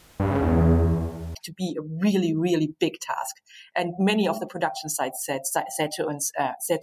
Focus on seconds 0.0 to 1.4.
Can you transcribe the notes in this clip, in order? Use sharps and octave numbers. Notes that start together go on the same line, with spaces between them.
G2
C#3
E2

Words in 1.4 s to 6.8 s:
to be a really, really big task. And many of the production sites said, said to us, uh, said